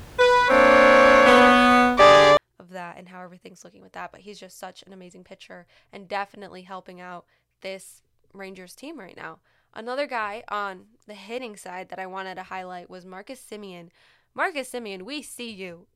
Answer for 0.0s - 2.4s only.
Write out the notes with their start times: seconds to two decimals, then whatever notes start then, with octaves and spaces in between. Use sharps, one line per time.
0.19 B4
0.50 A#3 C4 D4 C#5
1.26 B3
1.98 D3 G4 G#4 D5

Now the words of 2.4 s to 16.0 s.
of that and how everything's looking with that. But he's just such an amazing pitcher and definitely helping out this Rangers team right now. Another guy on the hitting side that I wanted to highlight was Marcus Semien. Marcus Semien, we see you.